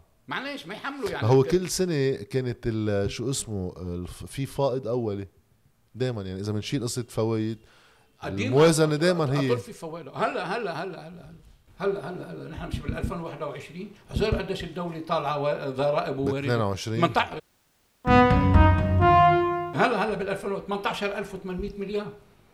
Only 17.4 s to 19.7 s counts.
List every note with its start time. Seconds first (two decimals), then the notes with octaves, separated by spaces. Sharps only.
18.07 G#2 B3
18.30 F#2
18.54 F2 D#4
18.78 F#2
19.01 D#3 F4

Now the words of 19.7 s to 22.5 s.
هلا هلا بال 18800 مليار.